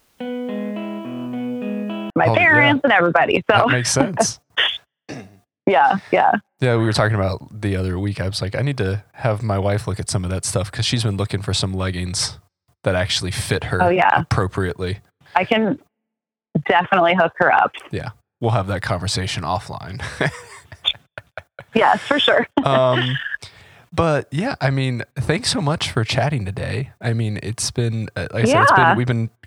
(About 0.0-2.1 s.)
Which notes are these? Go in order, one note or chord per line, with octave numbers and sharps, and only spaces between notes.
B3
G#3
E4
B2
B3
G#3
E4